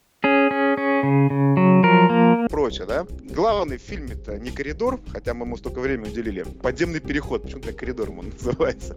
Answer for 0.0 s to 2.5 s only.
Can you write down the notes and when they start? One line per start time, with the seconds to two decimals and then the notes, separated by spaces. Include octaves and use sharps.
0.24 C#4 G#4
0.51 C#4
0.77 C#4
1.03 C#3
1.30 C#3
1.57 F#3
1.83 F3 A#4
2.10 A#3